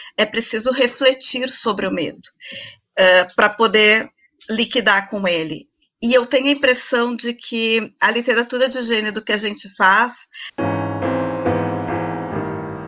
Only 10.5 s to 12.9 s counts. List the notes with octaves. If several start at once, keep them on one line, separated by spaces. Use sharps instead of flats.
G#1 G#2 E3 C#4
G#1 G#2 E3 C4
G#1 G#2 E3 B3
G#1 G#2 E3
A1 G2 D#3